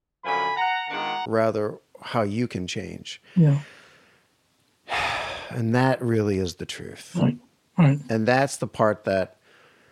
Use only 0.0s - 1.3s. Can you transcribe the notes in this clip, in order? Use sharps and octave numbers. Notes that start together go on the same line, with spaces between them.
F#2 D3 F3 G#5 B5
F#5 A#5
D#3 G#3 B3 D4 F4 F#5 A#5